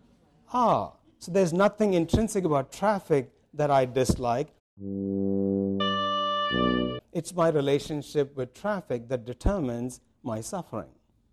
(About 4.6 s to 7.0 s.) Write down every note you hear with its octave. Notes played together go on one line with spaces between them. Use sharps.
G2
D5
B1